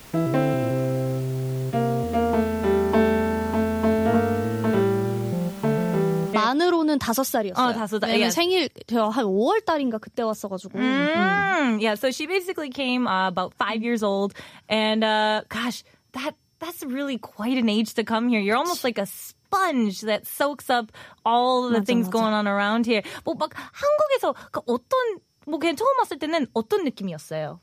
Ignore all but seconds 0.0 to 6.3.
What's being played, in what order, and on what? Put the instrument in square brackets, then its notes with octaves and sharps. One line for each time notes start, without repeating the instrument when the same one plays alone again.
[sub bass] E3 [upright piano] E4
[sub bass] C3
[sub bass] D3 [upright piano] C4
[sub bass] C3
A#2
C3
[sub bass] C3 [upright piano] A#3
[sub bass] E2
[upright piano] A#3
A3
G3
A3
[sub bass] F2 [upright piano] A3
[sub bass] E2
[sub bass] F2 [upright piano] A3
[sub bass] F2
[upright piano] A#3
[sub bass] A2
[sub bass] G2 [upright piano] A3
[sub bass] A2
[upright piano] A3
[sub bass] A2 [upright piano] G3
[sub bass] A#2
F3
[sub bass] D3 [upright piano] A3
[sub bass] F3
[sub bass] E3 [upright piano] G3